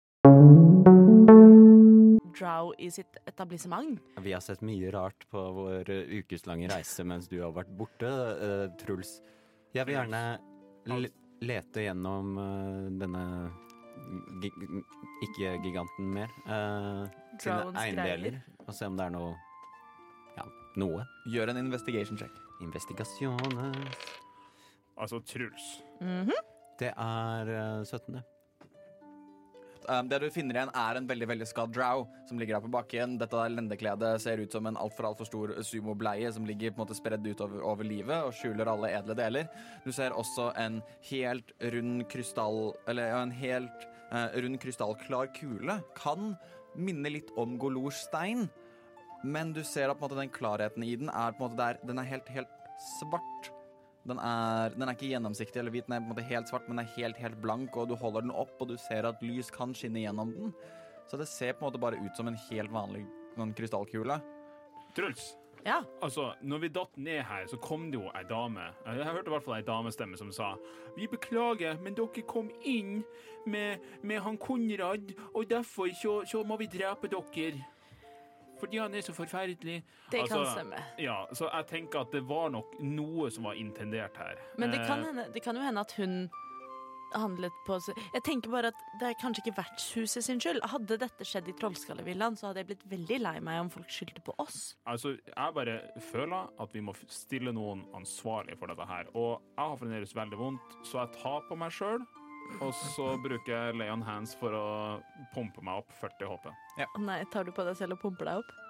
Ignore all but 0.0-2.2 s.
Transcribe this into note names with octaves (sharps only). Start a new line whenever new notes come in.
C#3
D3
E3
F#3
F#3
A3
A3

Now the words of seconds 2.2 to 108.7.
drow i sitt etablissement? Vi har sett mye rart på vår ukeslange reise mens du har vært borte, uh, Truls. Jeg vil gjerne le lete gjennom uh, denne gig ikke-giganten mer. Uh, sine eiendeler og se om det er noe noe. Gjør en investigation check. Investigasjones Altså Truls. Det er eh, 17. Um, det du finner igjen, er en veldig veldig skadd drow som ligger her på bakken. Dette lendekledet ser ut som en altfor altfor stor sumobleie som ligger på en måte spredd utover over livet og skjuler alle edle deler. Du ser også en helt rund krystall... Eller en helt uh, rund krystallklar kule. Kan minne litt om Golors stein, men du ser at på en måte, den klarheten i den er på en måte der Den er helt, helt svart. Den er, den er ikke gjennomsiktig eller hvit, den er på en måte helt svart, men den er helt, helt blank, og du holder den opp, og du ser at lys kan skinne gjennom den. Så det ser på en måte bare ut som en helt vanlig sånn krystallkule. Truls. Ja. Altså, når vi datt ned her, så kom det jo ei dame. Jeg hørte i hvert fall ei damestemme som sa Vi beklager, men dere kom inn med, med han Konrad, og derfor så, så må vi drepe dere. Fordi han er så forferdelig. Det kan Altså, stemme. Ja, så jeg tenker at det var nok noe som var intendert her. Men det kan, Eh, hende, det kan jo hende at hun handlet på Jeg tenker bare at det er kanskje ikke vertshuset sin skyld. Hadde dette skjedd i Trollskallevillaen, så hadde jeg blitt veldig lei meg om folk skyldte på oss. Altså, jeg bare føler at vi må stille noen ansvarlig for dette her. Og jeg har fremdeles veldig vondt, så jeg tar på meg sjøl. Og så bruker jeg lay on hands for å pumpe meg opp 40 HP. Ja. nei, tar du på deg selv og pumper deg opp?